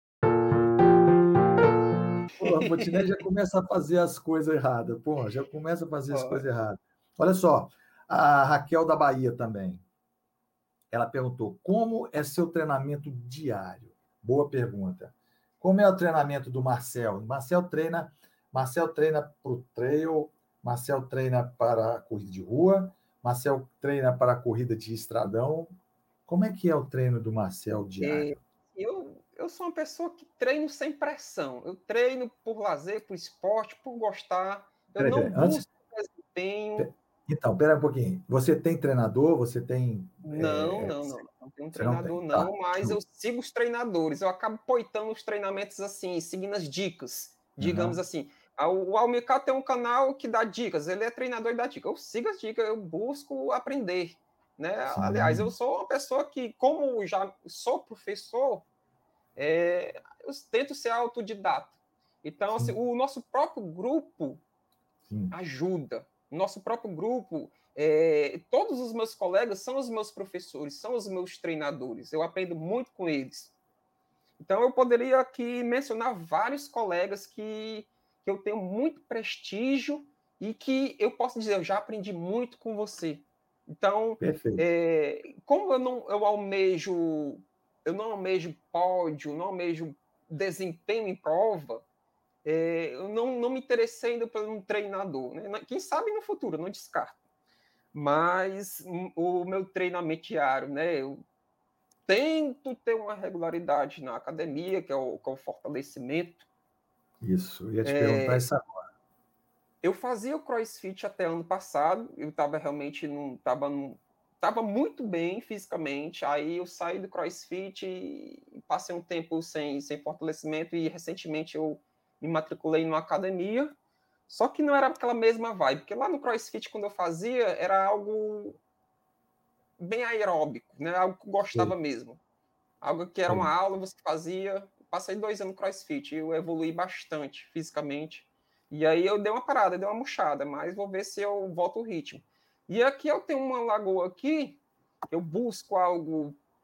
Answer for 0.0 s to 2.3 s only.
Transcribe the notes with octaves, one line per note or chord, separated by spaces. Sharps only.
A#2 A4
A#2
F3 G4
F3
A#2 G4
A#4
A#2 A4
F3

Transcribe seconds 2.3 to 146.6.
Pô, Futinelli já começa a fazer as coisas erradas. Pô, já começa a fazer Pô. as coisas erradas. Olha só, a Raquel da Bahia também. Ela perguntou: como é seu treinamento diário? Boa pergunta. Como é o treinamento do Marcel? Marcel treina, Marcel treina para o trail, Marcel treina para a corrida de rua, Marcel treina para a corrida de estradão. Como é que é o treino do Marcel diário? É, eu eu sou uma pessoa que treino sem pressão. Eu treino por lazer, por esporte, por gostar. Eu pera, não pera, busco antes... desempenho. Então, pera um pouquinho. Você tem treinador? Você tem. Não, é... não, não. Não tenho um treinador, não, não tá. mas eu sigo os treinadores. Eu acabo poitando os treinamentos assim, seguindo as dicas. Digamos uhum. assim. O Almicar tem um canal que dá dicas. Ele é treinador e dá dicas. Eu sigo as dicas, eu busco aprender. Né? Aliás, eu sou uma pessoa que, como já sou professor, é, eu tento ser autodidata. Então, assim, o nosso próprio grupo Sim. ajuda. Nosso próprio grupo, é, todos os meus colegas são os meus professores, são os meus treinadores. Eu aprendo muito com eles. Então, eu poderia aqui mencionar vários colegas que, que eu tenho muito prestígio e que eu posso dizer, eu já aprendi muito com você. Então, é, como eu não eu almejo eu não almejo pódio, não almejo desempenho em prova, é, eu não, não me interessei ainda por um treinador. Né? Quem sabe no futuro, não descarto. Mas o meu treinamento diário, né? Eu tento ter uma regularidade na academia, que é o, que é o fortalecimento. Isso, eu ia te é, perguntar isso agora. Eu fazia o CrossFit até ano passado, eu estava realmente não estava tava muito bem fisicamente, aí eu saí do CrossFit e passei um tempo sem, sem fortalecimento e recentemente eu me matriculei numa academia, só que não era aquela mesma vibe, porque lá no CrossFit quando eu fazia era algo bem aeróbico, né? Algo que eu gostava Sim. mesmo. Algo que era uma aula, você fazia. Passei dois anos no CrossFit e eu evolui bastante fisicamente. E aí eu dei uma parada, dei uma murchada, mas vou ver se eu volto o ritmo. E aqui eu tenho uma lagoa aqui, eu busco algo